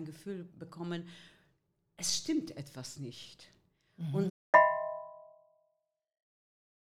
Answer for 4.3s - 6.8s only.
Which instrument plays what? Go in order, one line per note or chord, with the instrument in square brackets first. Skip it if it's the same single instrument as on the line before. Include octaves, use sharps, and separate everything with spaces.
[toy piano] D#5 E5 F#5 G5 B5 C6